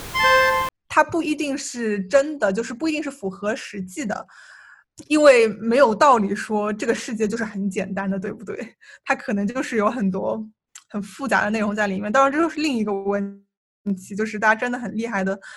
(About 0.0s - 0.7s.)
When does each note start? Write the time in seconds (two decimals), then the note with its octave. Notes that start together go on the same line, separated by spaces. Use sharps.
0.14 C6
0.19 A5
0.24 C5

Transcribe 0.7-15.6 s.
它不一定是真的，就是不一定是符合实际的，因为没有道理说这个世界就是很简单的，对不对？它可能就是有很多很复杂的内容在里面。当然，这又是另一个问题，就是大家真的很厉害的